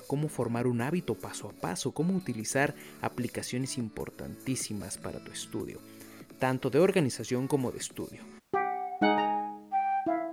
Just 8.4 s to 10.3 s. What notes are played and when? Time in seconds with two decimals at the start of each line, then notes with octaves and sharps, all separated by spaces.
8.54 G4 F#5
9.01 G#3 D#4 F#5 G#5
9.18 A#5
9.71 G5
10.06 E4 F5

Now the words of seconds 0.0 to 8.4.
Cómo formar un hábito paso a paso, cómo utilizar aplicaciones importantísimas para tu estudio, tanto de organización como de estudio.